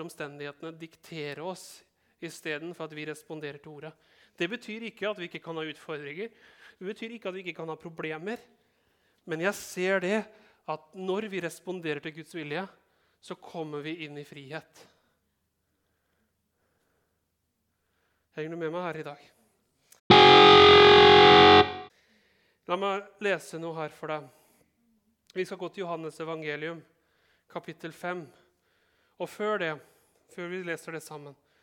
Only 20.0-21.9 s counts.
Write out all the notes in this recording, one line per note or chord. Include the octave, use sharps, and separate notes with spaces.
F#4 G#4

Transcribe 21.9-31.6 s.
La meg lese noe her for deg. Vi skal gå til Johannes evangelium, kapittel 5. Og før det, før vi leser det sammen